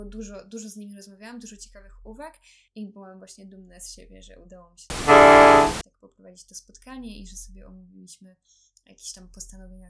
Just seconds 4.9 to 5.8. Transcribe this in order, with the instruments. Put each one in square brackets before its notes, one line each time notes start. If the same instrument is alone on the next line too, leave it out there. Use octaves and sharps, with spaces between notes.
[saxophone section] D3 G3 E4 G#4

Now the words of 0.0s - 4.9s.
dużo, dużo z nimi rozmawiałam, dużo ciekawych uwag i byłam właśnie dumna z siebie, że udało mi się